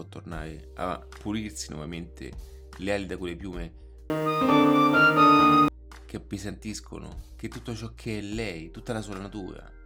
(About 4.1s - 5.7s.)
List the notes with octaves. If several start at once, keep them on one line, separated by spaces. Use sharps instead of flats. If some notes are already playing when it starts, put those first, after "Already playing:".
Already playing: D#3 D#4
D#6
C4
D3 D4 D6
D6
D#3 D#4 F6
D3 D4 D#6
D#2 D#3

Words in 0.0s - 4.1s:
tornare a pulirsi nuovamente le ali da quelle piume